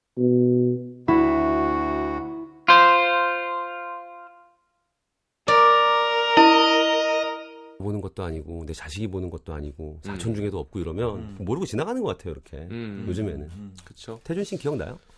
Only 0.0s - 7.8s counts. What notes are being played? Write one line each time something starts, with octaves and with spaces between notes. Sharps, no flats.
B2
D2 E4 F#4
F4 C5
A#4 D5
E4 D#5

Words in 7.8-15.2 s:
보는 것도 아니고 내 자식이 보는 것도 아니고 사촌 음. 중에도 없고 이러면 모르고 지나가는 것 같아요 이렇게 음. 요즘에는 그쵸. 태준 씨 기억나요?